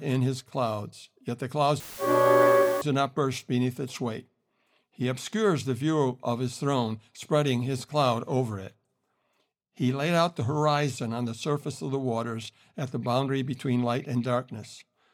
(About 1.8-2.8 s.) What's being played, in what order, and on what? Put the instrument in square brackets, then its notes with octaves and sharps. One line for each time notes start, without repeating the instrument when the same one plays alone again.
[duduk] B2 [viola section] D4 G4 [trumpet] C#5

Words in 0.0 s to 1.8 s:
in his clouds, yet the clouds